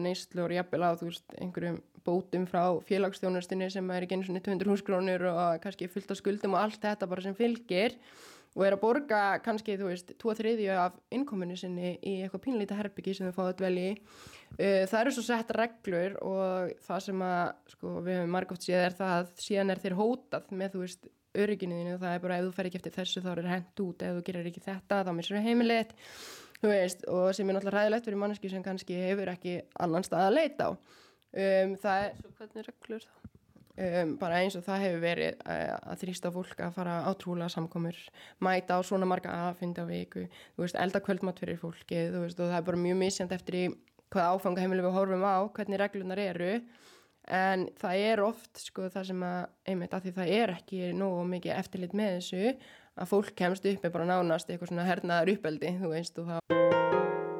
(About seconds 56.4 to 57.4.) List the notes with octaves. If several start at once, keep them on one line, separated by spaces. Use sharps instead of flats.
E3 C5
A#4
F#3 G#4